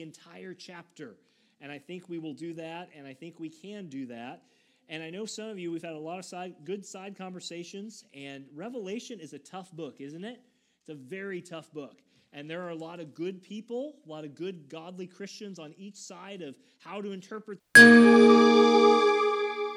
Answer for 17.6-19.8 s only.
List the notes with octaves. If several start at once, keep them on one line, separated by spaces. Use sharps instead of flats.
A#3 D#4 G#4 D6 G#6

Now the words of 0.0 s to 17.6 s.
entire chapter. And I think we will do that, and I think we can do that. And I know some of you, we've had a lot of side, good side conversations, and Revelation is a tough book, isn't it? It's a very tough book. And there are a lot of good people, a lot of good, godly Christians on each side of how to interpret